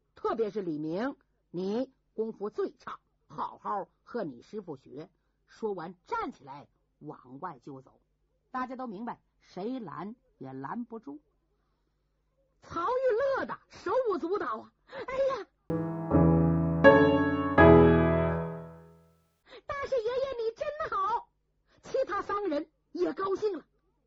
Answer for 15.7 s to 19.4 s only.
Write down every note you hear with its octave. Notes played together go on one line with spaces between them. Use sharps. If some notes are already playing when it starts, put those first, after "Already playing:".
Already playing: G#2 E3
E2 C#3 E3
F#2 D3 A4 C#5
E2 B2 E4 G#4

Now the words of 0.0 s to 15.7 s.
特别是李明，你功夫最差，好好和你师傅学。说完，站起来往外就走。大家都明白，谁拦也拦不住。曹玉乐的手舞足蹈啊！哎呀，